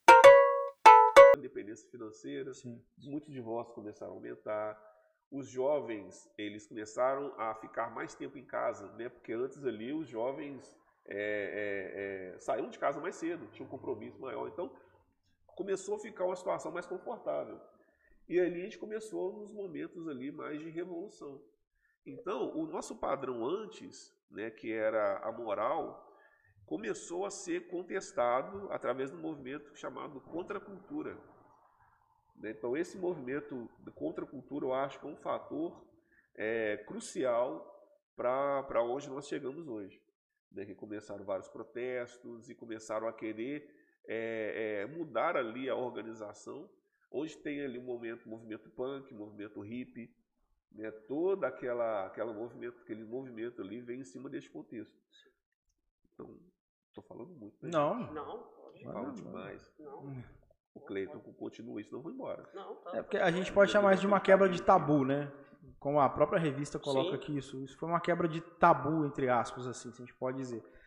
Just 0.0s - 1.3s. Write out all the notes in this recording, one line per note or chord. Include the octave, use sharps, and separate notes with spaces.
A#4 C5
B4 C#5
A4 B4
B4 C#5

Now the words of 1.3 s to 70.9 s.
a independência financeira, Sim. muitos divórcios começaram a aumentar. Os jovens, eles começaram a ficar mais tempo em casa, né? Porque antes ali os jovens é, é, saíam de casa mais cedo, tinham um compromisso maior. Então, começou a ficar uma situação mais confortável. E ali a gente começou nos momentos ali mais de revolução. Então, o nosso padrão antes, né, que era a moral, começou a ser contestado através do movimento chamado contracultura. Né? Então, esse movimento de contracultura, eu acho que é um fator é, crucial para onde nós chegamos hoje. Né? Que começaram vários protestos e começaram a querer é, é, mudar ali a organização. Hoje tem ali um momento, movimento punk, movimento hippie, né? toda aquela, aquela movimento, aquele movimento ali vem em cima desse contexto. Então, estou falando muito. Né, não. Não. Falo demais. Não. O Cleiton continua isso, não vou embora. Não, tá. É porque a gente pode chamar isso de uma quebra de tabu, né? Como a própria revista coloca Sim. aqui isso. Isso foi uma quebra de tabu, entre aspas, assim, se a gente pode dizer.